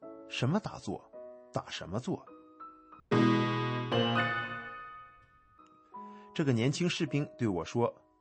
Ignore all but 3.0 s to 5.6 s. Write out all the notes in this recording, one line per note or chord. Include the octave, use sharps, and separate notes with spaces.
B2 E3 G#3
A#2 C5 F#7
D#6 F#6 A6 C#7